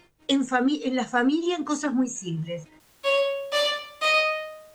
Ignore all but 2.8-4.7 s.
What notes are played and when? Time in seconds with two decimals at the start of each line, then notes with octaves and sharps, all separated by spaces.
3.04 C#5
3.52 D5
4.01 D#5